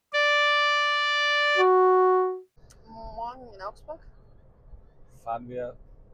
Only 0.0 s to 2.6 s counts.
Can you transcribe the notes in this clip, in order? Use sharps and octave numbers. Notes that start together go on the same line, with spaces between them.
D5
F#4